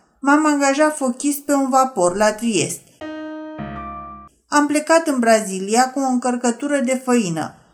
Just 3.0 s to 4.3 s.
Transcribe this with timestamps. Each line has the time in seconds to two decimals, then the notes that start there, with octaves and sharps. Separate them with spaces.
3.01 D#4
3.58 C#2
3.76 D6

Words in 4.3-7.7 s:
Am plecat în Brazilia cu o încărcătură de făină.